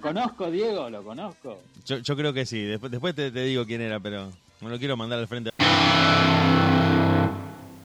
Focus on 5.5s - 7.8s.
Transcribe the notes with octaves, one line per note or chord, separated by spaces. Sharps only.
G2 E3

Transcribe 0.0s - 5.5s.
conozco, Diego? ¿Lo conozco? Yo, yo creo que sí. Después, después te, te digo quién era, pero no lo quiero mandar al frente